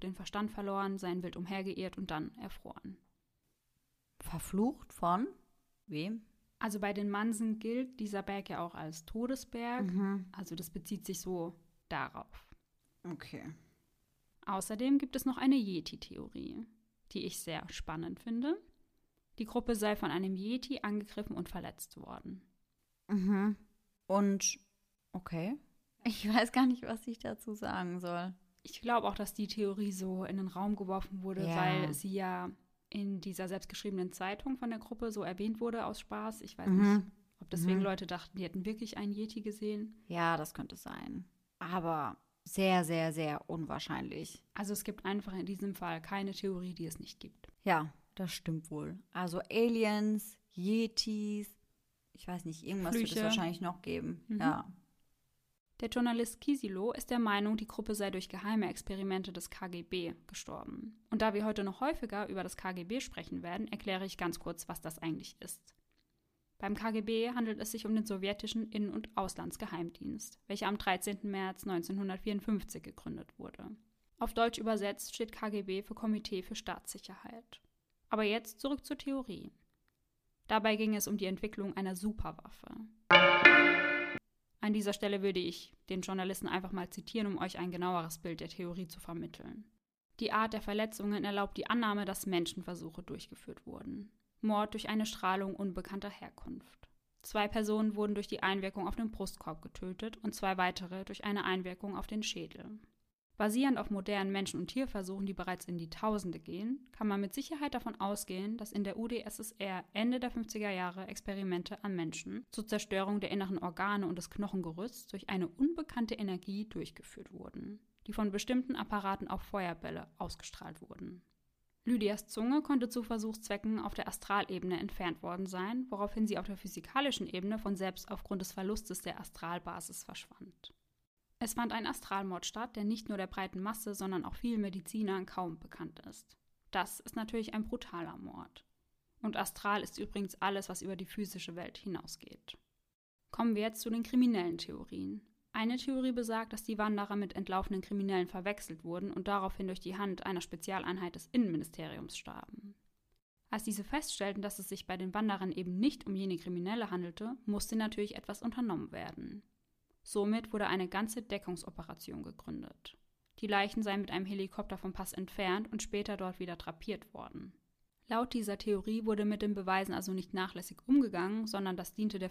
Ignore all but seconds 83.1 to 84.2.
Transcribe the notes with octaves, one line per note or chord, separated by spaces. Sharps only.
F3 C#5 D5
D4 F4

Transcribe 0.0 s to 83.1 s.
den Verstand verloren, seien wild umhergeirrt und dann erfroren. Verflucht von wem? Also bei den Mansen gilt dieser Berg ja auch als Todesberg. Mhm. Also das bezieht sich so darauf. Okay. Außerdem gibt es noch eine Yeti-Theorie, die ich sehr spannend finde. Die Gruppe sei von einem Yeti angegriffen und verletzt worden. Mhm. Und okay. Ich weiß gar nicht, was ich dazu sagen soll. Ich glaube auch, dass die Theorie so in den Raum geworfen wurde, ja. weil sie ja in dieser selbstgeschriebenen Zeitung von der Gruppe so erwähnt wurde aus Spaß. Ich weiß mhm. nicht, ob deswegen mhm. Leute dachten, die hätten wirklich einen Yeti gesehen. Ja, das könnte sein. Aber sehr, sehr, sehr unwahrscheinlich. Also es gibt einfach in diesem Fall keine Theorie, die es nicht gibt. Ja, das stimmt wohl. Also Aliens, Yetis, ich weiß nicht, irgendwas Flüche. wird es wahrscheinlich noch geben. Mhm. Ja. Der Journalist Kisilo ist der Meinung, die Gruppe sei durch geheime Experimente des KGB gestorben. Und da wir heute noch häufiger über das KGB sprechen werden, erkläre ich ganz kurz, was das eigentlich ist. Beim KGB handelt es sich um den sowjetischen Innen- und Auslandsgeheimdienst, welcher am 13. März 1954 gegründet wurde. Auf Deutsch übersetzt steht KGB für Komitee für Staatssicherheit. Aber jetzt zurück zur Theorie. Dabei ging es um die Entwicklung einer Superwaffe.